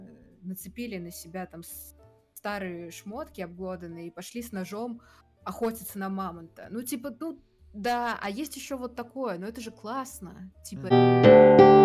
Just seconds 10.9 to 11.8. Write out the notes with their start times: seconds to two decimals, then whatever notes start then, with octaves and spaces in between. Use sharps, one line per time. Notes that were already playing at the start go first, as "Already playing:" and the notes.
Already playing: E2 B2 G4
11.23 D2 D3
11.59 G4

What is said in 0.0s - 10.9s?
нацепили на себя там старые шмотки обглоданные и пошли с ножом охотиться на мамонта. Ну, типа, ну, да, а есть еще вот такое, но это же классно, типа, mm-hmm.